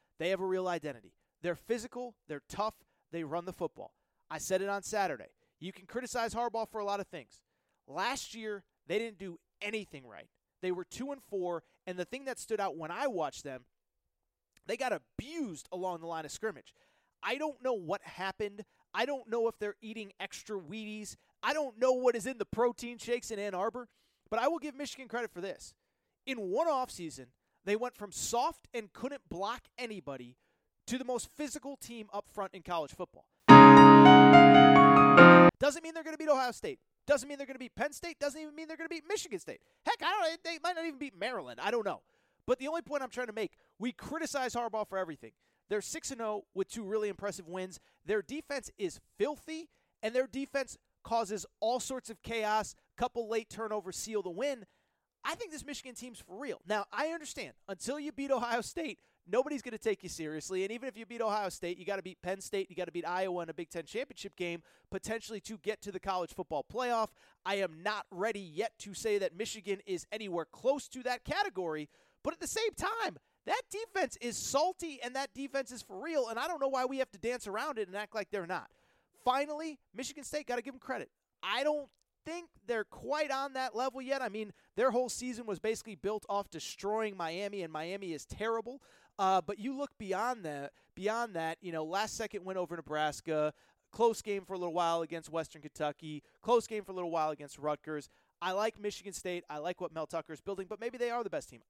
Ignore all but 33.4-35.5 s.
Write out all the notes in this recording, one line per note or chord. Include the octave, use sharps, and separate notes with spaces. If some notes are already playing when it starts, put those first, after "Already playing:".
C#3 G#3 D#4 A#5
A#5
F#5
F5
F#5
C#6
D#6
F3 C4 D#4 F6